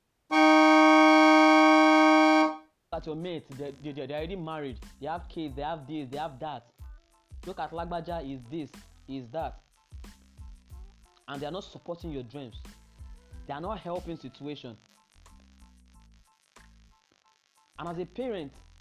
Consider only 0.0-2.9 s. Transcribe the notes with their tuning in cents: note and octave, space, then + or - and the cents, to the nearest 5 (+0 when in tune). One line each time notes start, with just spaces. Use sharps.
D#4 +0 G5 +0 C#6 -5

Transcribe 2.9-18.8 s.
at your mates they, they, they're already married. They have kids. They have this. They have that look at lagbaja is this is that. And they are not supporting your dreams. They are not helping situation. And as a parent